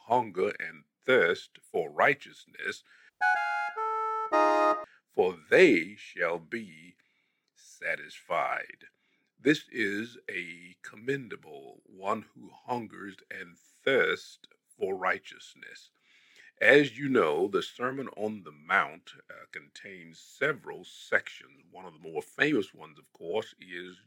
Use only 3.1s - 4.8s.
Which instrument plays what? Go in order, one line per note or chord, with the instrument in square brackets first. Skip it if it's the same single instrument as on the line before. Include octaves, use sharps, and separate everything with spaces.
[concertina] F#5 G#5
F5 G#5
A4
D#4 F4 G#4 D#5 A#5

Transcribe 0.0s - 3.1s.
hunger and thirst for righteousness,